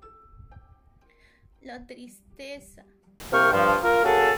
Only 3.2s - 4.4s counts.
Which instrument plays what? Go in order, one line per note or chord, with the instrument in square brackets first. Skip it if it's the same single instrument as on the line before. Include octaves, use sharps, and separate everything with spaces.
[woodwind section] C2 C3 A#3 G5 C#6 F6
G2 F3
F4 A#4
A#3 C#4 F#4 G#4 A4